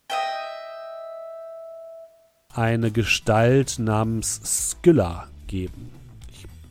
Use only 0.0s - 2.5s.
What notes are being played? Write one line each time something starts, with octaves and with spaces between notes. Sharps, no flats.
D#5 E5 G5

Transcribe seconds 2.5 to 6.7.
eine Gestalt namens Skylla geben. Ich